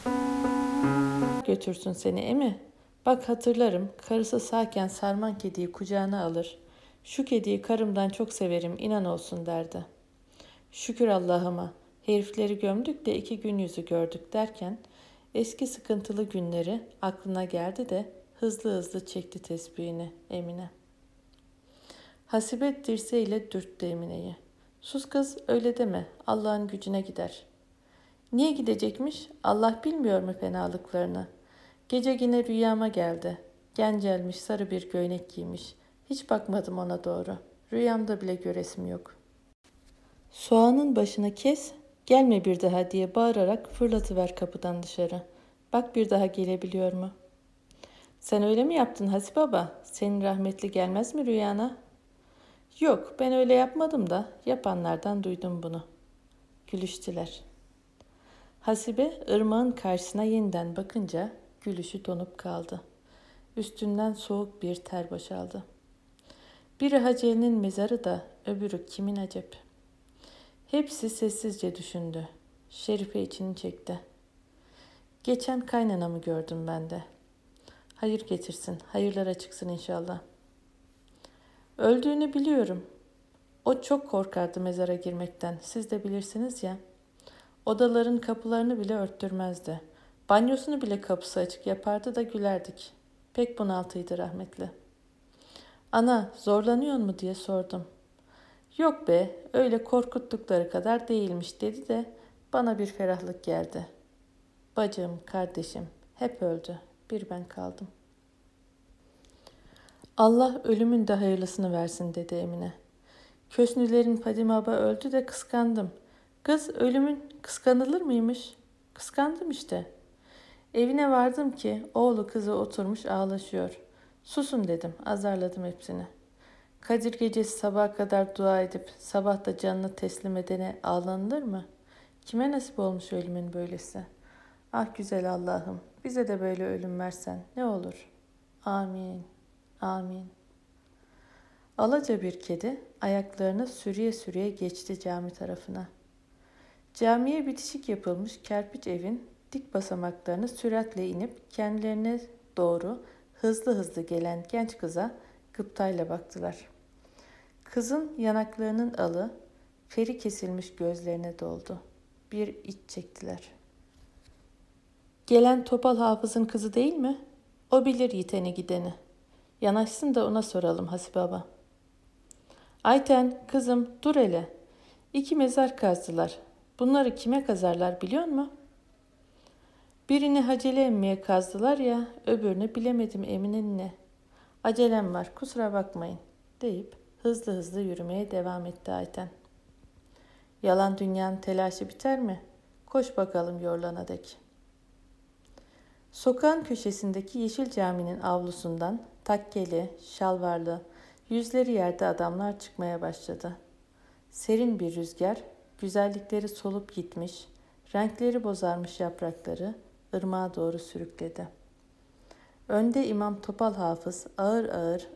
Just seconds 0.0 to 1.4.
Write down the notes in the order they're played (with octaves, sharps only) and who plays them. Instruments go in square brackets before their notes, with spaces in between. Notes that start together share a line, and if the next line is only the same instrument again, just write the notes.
[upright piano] B3 [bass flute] C#4
[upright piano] B3
C#3
B3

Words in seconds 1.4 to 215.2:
götürsün seni emi. Bak hatırlarım karısı sağken sarman kediyi kucağına alır. Şu kediyi karımdan çok severim inan olsun derdi. Şükür Allah'ıma herifleri gömdük de iki gün yüzü gördük derken eski sıkıntılı günleri aklına geldi de hızlı hızlı çekti tesbihini Emine. Hasibe dirseğiyle dürttü Emine'yi. Sus kız öyle deme Allah'ın gücüne gider. Niye gidecekmiş? Allah bilmiyor mu fenalıklarını? Gece yine rüyama geldi. Gencelmiş sarı bir göğnek giymiş. Hiç bakmadım ona doğru. Rüyamda bile göresim yok. Soğanın başını kes, gelme bir daha diye bağırarak fırlatıver kapıdan dışarı. Bak bir daha gelebiliyor mu? Sen öyle mi yaptın Hasi Baba? Senin rahmetli gelmez mi rüyana? Yok ben öyle yapmadım da yapanlardan duydum bunu. Gülüştüler. Hasibe ırmağın karşısına yeniden bakınca gülüşü donup kaldı. Üstünden soğuk bir ter boşaldı. Biri Hacer'in mezarı da öbürü kimin acep? Hepsi sessizce düşündü. Şerife içini çekti. Geçen kaynanamı gördüm ben de. Hayır getirsin, hayırlara çıksın inşallah. Öldüğünü biliyorum. O çok korkardı mezara girmekten. Siz de bilirsiniz ya. Odaların kapılarını bile örttürmezdi. Banyosunu bile kapısı açık yapardı da gülerdik. Pek bunaltıydı rahmetli. Ana zorlanıyor mu diye sordum. Yok be öyle korkuttukları kadar değilmiş dedi de bana bir ferahlık geldi. Bacım, kardeşim hep öldü. Bir ben kaldım. Allah ölümün de hayırlısını versin dedi Emine. Kösnülerin Fadime öldü de kıskandım. Kız ölümün kıskanılır mıymış? Kıskandım işte. Evine vardım ki oğlu kızı oturmuş ağlaşıyor. Susun dedim azarladım hepsini. Kadir gecesi sabaha kadar dua edip sabah da canını teslim edene ağlanılır mı? Kime nasip olmuş ölümün böylesi? Ah güzel Allah'ım bize de böyle ölüm versen ne olur? Amin, amin. Alaca bir kedi ayaklarını sürüye sürüye geçti cami tarafına. Camiye bitişik yapılmış kerpiç evin dik basamaklarını süratle inip kendilerine doğru hızlı hızlı gelen genç kıza gıptayla baktılar. Kızın yanaklarının alı feri kesilmiş gözlerine doldu. Bir iç çektiler. Gelen Topal Hafız'ın kızı değil mi? O bilir yiteni gideni. Yanaşsın da ona soralım Hasip Baba. Ayten, kızım dur hele. İki mezar kazdılar. Bunları kime kazarlar biliyor musun? Birini Hacele emmeye kazdılar ya, öbürünü bilemedim Emine'nin ne. Acelem var, kusura bakmayın deyip hızlı hızlı yürümeye devam etti Ayten. Yalan dünyanın telaşı biter mi? Koş bakalım yorlana dek. Sokağın köşesindeki yeşil caminin avlusundan takkeli, şalvarlı, yüzleri yerde adamlar çıkmaya başladı. Serin bir rüzgar, güzellikleri solup gitmiş, renkleri bozarmış yaprakları ırmağa doğru sürükledi. Önde İmam Topal Hafız ağır ağır